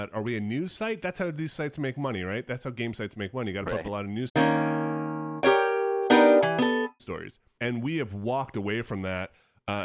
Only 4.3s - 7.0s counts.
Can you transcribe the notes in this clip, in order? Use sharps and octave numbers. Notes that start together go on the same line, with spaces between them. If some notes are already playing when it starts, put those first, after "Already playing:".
D#3 A#3 C#4
G4 A#4 C#5 G5
B3 D4 D#4 G4 A#4 B4
E3
B3 A4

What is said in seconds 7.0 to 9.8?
stories, and we have walked away from that. Uh,